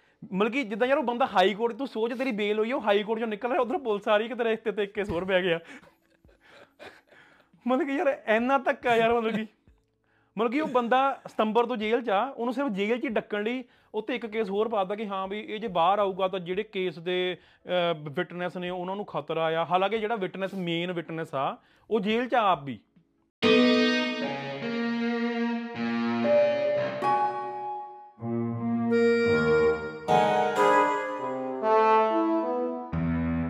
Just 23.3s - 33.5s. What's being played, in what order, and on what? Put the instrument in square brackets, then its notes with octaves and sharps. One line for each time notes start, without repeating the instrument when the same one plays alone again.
[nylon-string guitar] B3 [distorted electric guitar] D#4 [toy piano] A4 D6
[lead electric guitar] C#4 G#4
A#3
A#2
[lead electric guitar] C#4 G#4 [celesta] D5
[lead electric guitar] C2
[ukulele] F#4 G#5
[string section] A#2
A#3
[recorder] A#4
[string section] D#2
[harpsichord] D3 D#3 G#3 [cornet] A#4 [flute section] F#5 G#5
[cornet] D4 [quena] G#4 [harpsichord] C5 [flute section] B5
[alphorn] C3
A3
E4
B3
[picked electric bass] E2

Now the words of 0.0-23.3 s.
ਮਤਲਬ ਕਿ ਜਿੱਦਾਂ ਯਾਰ ਉਹ ਬੰਦਾ ਹਾਈ ਕੋਰਟ ਤੂੰ ਸੋਚ ਤੇਰੀ ਬੇਲ ਹੋਈ ਆ, ਉਹ ਹਾਈ ਕੋਰਟ ਚੋਂ ਨਿਕਲ ਰਿਹਾ ਉਧਰ ਪੁਲਿਸ ਆ ਰਹੀ ਕਿ ਤੇਰੇ ਇੱਥੇ ਤੇ ਇੱਕ ਕੇਸ ਹੋਰ ਪੈ ਗਿਆ ਮਤਲਬ ਕਿ ਯਾਰ ਇੰਨਾ ਧੱਕਾ ਯਾਰ ਮਤਲਬ ਕਿ ਮਤਲਬ ਕਿ ਉਹ ਬੰਦਾ ਸਤੰਬਰ ਤੋਂ ਜੇਲ੍ਹ 'ਚ ਆ ਉਹਨੂੰ ਸਿਰਫ ਜੇਲ੍ਹ 'ਚ ਹੀ ਡੱਕਣ ਲਈ ਉੱਤੇ ਇੱਕ ਕੇਸ ਹੋਰ ਪਾਤਾ ਕਿ ਹਾਂ ਵੀ ਇਹ ਜੇ ਬਾਹਰ ਆਊਗਾ ਤਾਂ ਜਿਹੜੇ ਕੇਸ ਦੇ ਵਿਟਨੈਸ ਨੇ ਉਹਨਾਂ ਨੂੰ ਖਤਰਾ ਆ। ਹਾਲਾਂਕਿ ਜਿਹੜਾ ਵਿਟਨੈਸ ਮੇਨ ਵਿਟਨੈਸ ਆ ਉਹ ਜੇਲ੍ਹ 'ਚ ਆ ਆਪ ਵੀ।